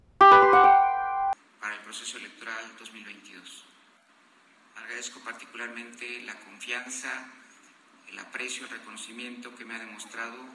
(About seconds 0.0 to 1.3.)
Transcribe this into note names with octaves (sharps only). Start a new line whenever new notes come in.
G4
B4
C6
F#5
G5